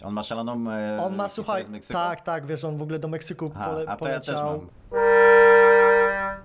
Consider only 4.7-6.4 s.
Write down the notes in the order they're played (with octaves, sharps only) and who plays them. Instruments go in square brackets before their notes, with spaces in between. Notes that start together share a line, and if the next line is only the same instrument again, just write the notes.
[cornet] G3 [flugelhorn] A#4